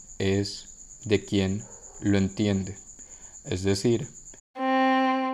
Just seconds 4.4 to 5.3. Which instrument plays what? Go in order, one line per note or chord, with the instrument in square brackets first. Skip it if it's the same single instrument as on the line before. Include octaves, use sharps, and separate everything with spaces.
[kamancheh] C4